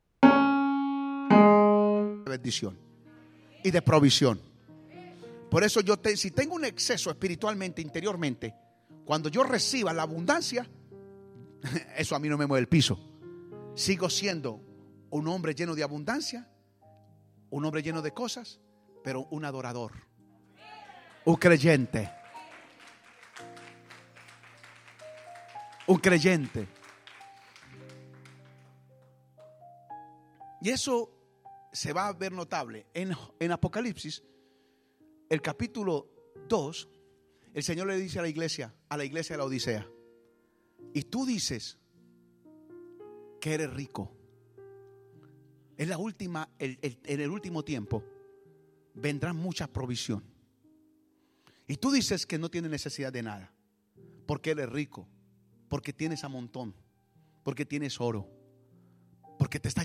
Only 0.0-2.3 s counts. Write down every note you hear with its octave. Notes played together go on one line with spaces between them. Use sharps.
C#4
G#3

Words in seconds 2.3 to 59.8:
bendición y de provisión. Por eso yo, si tengo un exceso espiritualmente, interiormente, cuando yo reciba la abundancia, eso a mí no me mueve el piso. Sigo siendo un hombre lleno de abundancia, un hombre lleno de cosas, pero un adorador, un creyente un creyente. Y eso se va a ver notable. En, en Apocalipsis, el capítulo 2, el Señor le dice a la iglesia, a la iglesia de la Odisea, y tú dices que eres rico. En la última, en el último tiempo vendrá mucha provisión. Y tú dices que no tienes necesidad de nada, porque eres rico, porque tienes a montón, porque tienes oro, porque te está